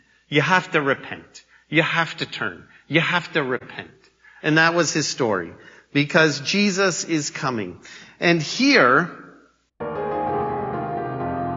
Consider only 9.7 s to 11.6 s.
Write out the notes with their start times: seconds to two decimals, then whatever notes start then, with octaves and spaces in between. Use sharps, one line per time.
9.80 D#2 A#4 D5
9.95 G#3 G#4 C5
10.11 D#3 F4 G#4
10.27 F1 G4
10.42 G#3
10.58 G#3
10.73 D#3 F4
10.89 D#3
10.97 G4
11.05 C3
11.20 F2 F4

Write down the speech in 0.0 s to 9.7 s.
You have to repent. You have to turn. You have to repent. And that was his story. Because Jesus is coming. And here,